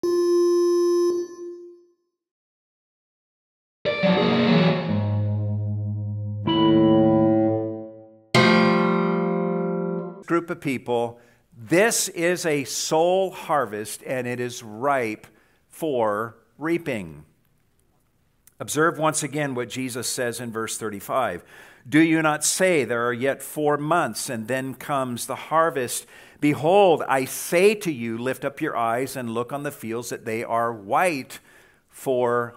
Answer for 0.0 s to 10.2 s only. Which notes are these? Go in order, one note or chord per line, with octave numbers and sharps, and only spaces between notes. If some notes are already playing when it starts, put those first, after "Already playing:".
F4
D5
F3 F#3
A#3 G#4
E3 F#3
G#2
D#2 A2 E4 B5
F3 G3 A3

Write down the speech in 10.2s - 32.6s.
group of people, this is a soul harvest and it is ripe for reaping. Observe once again what Jesus says in verse 35. Do you not say there are yet four months and then comes the harvest? Behold, I say to you, lift up your eyes and look on the fields that they are white for